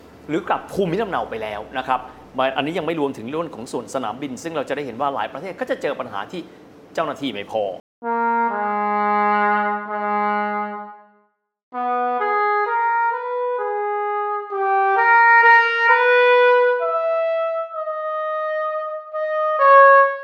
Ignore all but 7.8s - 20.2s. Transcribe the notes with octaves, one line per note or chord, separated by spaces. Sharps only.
A#3
G#3
G#3
B3
G#4
A#4
B4
G#4
G4
A#4
A#4
B4
E5
D#5
D#5
C#5